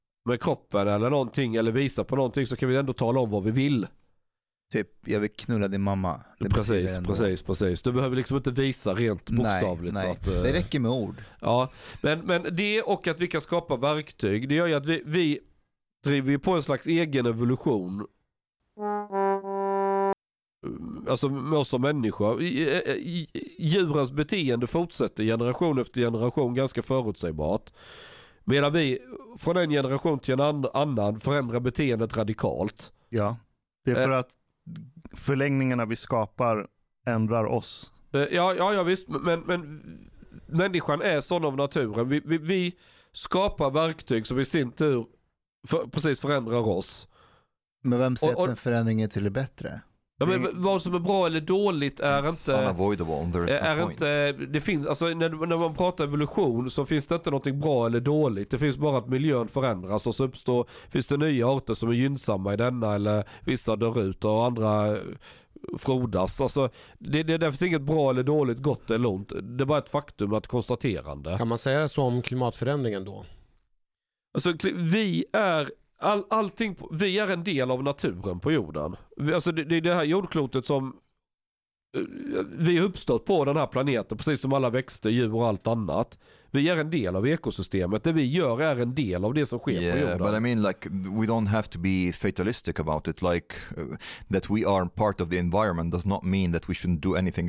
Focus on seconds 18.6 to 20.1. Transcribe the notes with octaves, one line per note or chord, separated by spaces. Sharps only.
G#3
G3
G3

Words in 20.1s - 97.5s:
Mm, Alltså med oss som människor. Djurens beteende fortsätter generation efter generation ganska förutsägbart. Medan vi från en generation till en an- annan förändrar beteendet radikalt. Ja. Det är för att förlängningarna vi skapar ändrar oss. Eh, Ja, ja, ja visst, men, men människan är sån av naturen. Vi, vi, vi skapar verktyg som i sin tur för, precis förändrar oss. Men vem säger att en förändring är till det bättre? Ja, men vad som är bra eller dåligt är It's inte... unavoidable. There is Är no point. inte, det finns, alltså när, när man pratar evolution så finns det inte någonting bra eller dåligt. Det finns bara att miljön förändras och så uppstår, finns det nya arter som är gynnsamma i denna eller vissa dör ut och andra eh, frodas. Alltså, det, det, det finns inget bra eller dåligt, gott eller ont. Det är bara ett faktum, ett konstaterande. Kan man säga så om klimatförändringen då? Alltså vi är all, allting, på- vi är en del av naturen på jorden. Alltså det, det är det här jordklotet som eh, vi har uppstått på den här planeten precis som alla växter, djur och allt annat. Vi är en del av ekosystemet. Det vi gör är en del av det som sker på Yeah, jorden. but I mean, like, we don't have to be fatalistic about it. Like, uh, that we are part of the environment does not mean that we shouldn't do anything